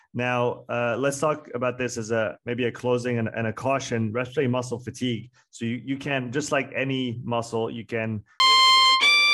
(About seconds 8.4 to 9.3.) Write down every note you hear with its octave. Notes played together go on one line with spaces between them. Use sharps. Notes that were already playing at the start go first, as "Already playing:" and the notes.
Already playing: C6
D6